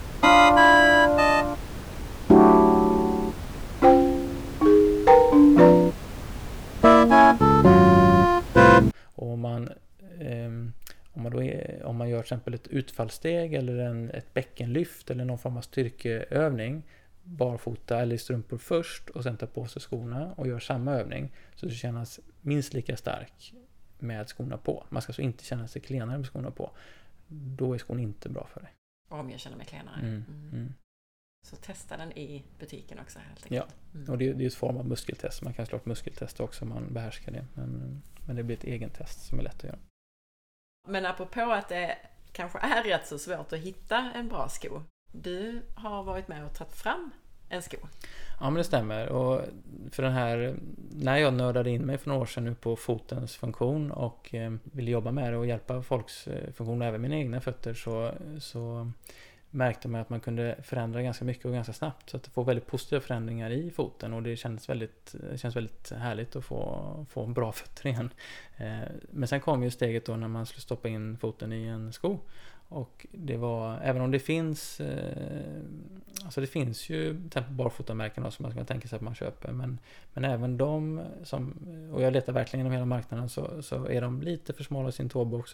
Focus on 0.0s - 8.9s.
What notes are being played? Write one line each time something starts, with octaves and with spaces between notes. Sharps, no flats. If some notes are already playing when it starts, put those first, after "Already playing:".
D4 F4 F5 B5 D#6
E4 B5
D#5 A5
F#3 A3 D4 E4 F#4 G4
C#4 F4 C5 G5
D#4 G#4
A#4 B4 G5 A#5
D4
F3 C4 F4 B4 D5 A#5
A#3 E4 D5 E5
C#4 E4 G#5
C#2 A4
G#1 F#2 F#3 F4
C2 A2 F4 B4 C5